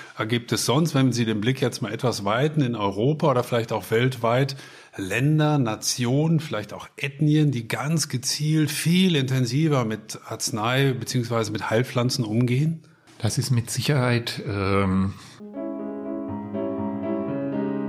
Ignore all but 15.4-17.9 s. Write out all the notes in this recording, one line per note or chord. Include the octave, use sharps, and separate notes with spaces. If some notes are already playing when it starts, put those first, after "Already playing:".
Already playing: G#3
C#4 E4
G#3
C#4 E4
G#2
G3 C#4 E4
G#2
G3 C#4 E4
C#3
G#3 D#4 G4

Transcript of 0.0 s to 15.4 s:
ergibt es sonst, wenn Sie den Blick jetzt mal etwas weiten, in Europa oder vielleicht auch weltweit, Länder, Nationen, vielleicht auch Ethnien, die ganz gezielt viel intensiver mit Arznei beziehungsweise mit Heilpflanzen umgehen? Das ist mit Sicherheit ähm,